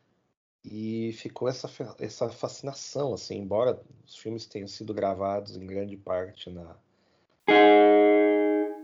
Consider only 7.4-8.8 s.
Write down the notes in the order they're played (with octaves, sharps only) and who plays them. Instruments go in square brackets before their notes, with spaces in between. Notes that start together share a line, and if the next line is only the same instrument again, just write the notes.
[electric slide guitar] D#4 G#4